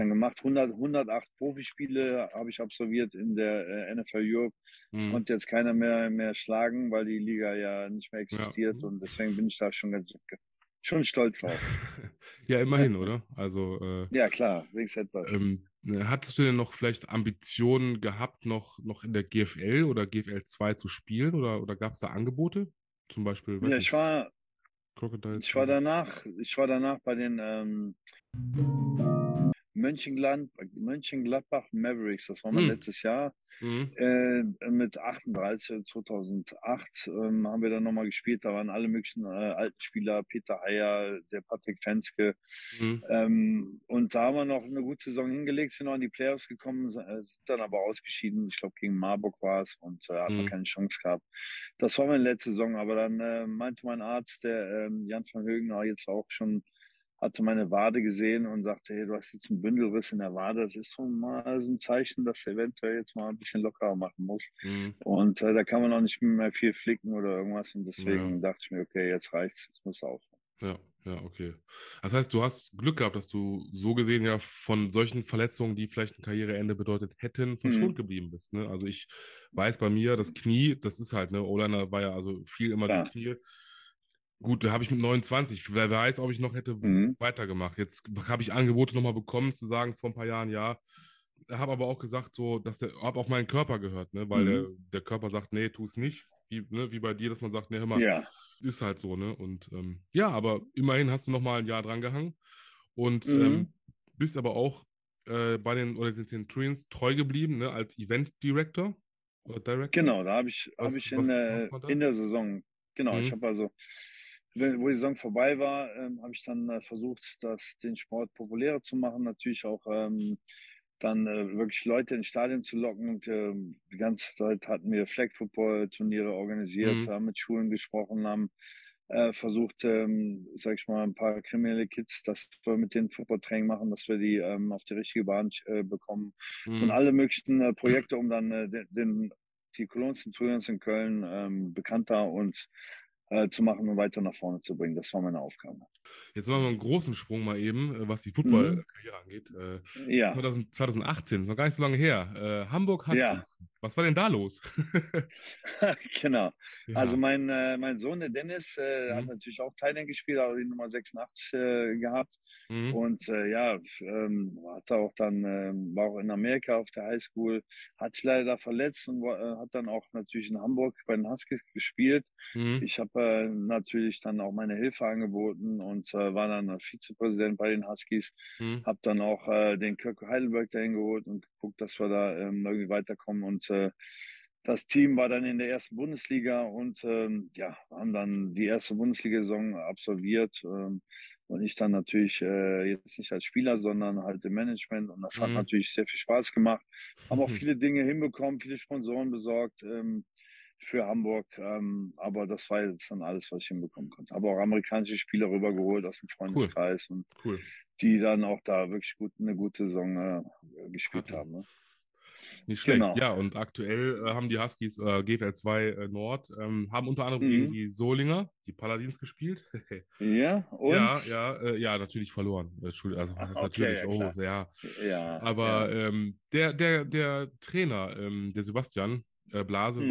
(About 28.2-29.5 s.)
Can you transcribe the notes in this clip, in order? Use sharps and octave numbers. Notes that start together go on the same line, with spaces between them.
B2
C#3 D4 A#4
B2 A3
D#3 G3 A#3 F4 D5 D#5
D#3 G3 B3 C4 D#4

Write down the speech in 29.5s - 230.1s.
Mönchengladbach, Mönchengladbach Mavericks, das war mein Hm. letztes Jahr. Mhm. Äh, mit 38, 2008 ähm, haben wir dann nochmal gespielt. Da waren alle möglichen äh, alten Spieler, Peter Heyer, der Patrick Fenske. Mhm. Ähm, und da haben wir noch eine gute Saison hingelegt, sind noch in die Playoffs gekommen, sind äh, sind dann aber ausgeschieden. Ich glaube, gegen Marburg war es und äh, hat Mhm. keine Chance gehabt. Das war meine letzte Saison, aber dann äh, meinte mein Arzt, der ähm, Jan van Högener, jetzt auch schon, hatte meine Wade gesehen und sagte, hey, du hast jetzt einen Bündelriss in der Wade. Das ist so mal so ein Zeichen, dass du eventuell jetzt mal ein bisschen lockerer machen musst. Mhm. Und äh, da kann man auch nicht mehr viel flicken oder irgendwas. Und deswegen Ja. dachte ich mir, okay, jetzt reicht's, jetzt muss aufhören. Ja, ja, okay. Das heißt, du hast Glück gehabt, dass du so gesehen ja von solchen Verletzungen, die vielleicht ein Karriereende bedeutet hätten, verschont Mhm. geblieben bist. Ne? Also ich weiß bei mir, das Knie, das ist halt, ne, O-Liner war ja also viel immer Klar. die Knie. Gut, da habe ich mit 29, wer weiß, ob ich noch hätte Mhm. weitergemacht. Jetzt habe ich Angebote nochmal bekommen, zu sagen, vor ein paar Jahren, ja. Habe aber auch gesagt, so, dass der, habe auf meinen Körper gehört, ne? Weil Mhm. der, der Körper sagt, nee, tu es nicht. Wie, ne, wie bei dir, dass man sagt, nee, hör mal, Ja. ist halt so, ne? Und ähm, ja, aber immerhin hast du noch mal ein Jahr dran gehangen und Mhm. ähm, bist aber auch äh, bei den oder den Centurions treu geblieben, ne? Als Event Director oder Director. Genau, da habe ich, Was- hab ich in, in der Saison, genau, ich Mhm. habe also, wo die Saison vorbei war, ähm, habe ich dann äh, versucht, das, den Sport populärer zu machen, natürlich auch ähm, dann äh, wirklich Leute ins Stadion zu locken und ähm, die ganze Zeit hatten wir Flag Football Turniere organisiert, Mhm. haben mit Schulen gesprochen, haben äh, versucht, ähm, sag ich mal, ein paar kriminelle Kids, dass wir mit denen Footballtraining machen, dass wir die ähm, auf die richtige Bahn äh, bekommen mhm. und alle möglichen äh, Projekte, um dann äh, den, den die Cologne Centurions in Köln ähm, bekannter und äh, zu machen und weiter nach vorne zu bringen. Das war meine Aufgabe. Jetzt machen wir einen großen Sprung mal eben, äh, was die Football-Karriere mhm. angeht. Äh, ja. 2000, 2018, ist noch gar nicht so lange her. Äh, Hamburg Huskies. Ja. Was war denn da los? genau. Ja. Also mein, äh, mein Sohn, der Dennis, mhm. hat natürlich auch Thailand gespielt, aber die Nummer 86 äh, gehabt. Mhm. Und ja, ähm, hat auch dann, ähm, war auch in Amerika auf der Highschool, hat sich leider verletzt und äh, hat dann auch natürlich in Hamburg bei den Huskies gespielt. Mhm. Ich habe äh, natürlich dann auch meine Hilfe angeboten und war dann Vizepräsident bei den Huskies. Mhm. Habe dann auch den Kirk Heidelberg dahin geholt und geguckt, dass wir da ähm, irgendwie weiterkommen und äh, das Team war dann in der ersten Bundesliga und ähm, ja, haben dann die erste Bundesliga-Saison absolviert. Ähm, und ich dann natürlich äh, jetzt nicht als Spieler, sondern halt im Management. Und das mhm. hat natürlich sehr viel Spaß gemacht. Haben auch viele Dinge hinbekommen, viele Sponsoren besorgt ähm, für Hamburg. Ähm, aber das war jetzt dann alles, was ich hinbekommen konnte. Aber auch amerikanische Spieler rübergeholt aus dem Freundeskreis cool. und cool. die dann auch da wirklich gut, eine gute Saison äh, gespielt okay. haben. Ne? Nicht schlecht, genau. ja. Und aktuell äh, haben die Huskies äh, GFL 2 äh, Nord, ähm, haben unter anderem mhm. gegen die Solinger, die Paladins gespielt. ja, und? Ja, ja, äh, ja, natürlich verloren. Also, was ist okay, natürlich, ja, oh, ja. ja Aber ja. Ähm, der, der, der Trainer, ähm, der Sebastian äh, Blase, mhm.